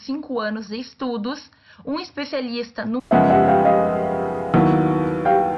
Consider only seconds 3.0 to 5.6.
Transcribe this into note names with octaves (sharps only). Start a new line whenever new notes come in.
F#2 C#3 F3 G#3 B3 E5 F#5
E5 F#5
F5 G5
D#5 F5
D#2 D#3 F#3 B3 E4
F5 G5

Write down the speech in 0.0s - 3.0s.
cinco anos de estudos, um especialista no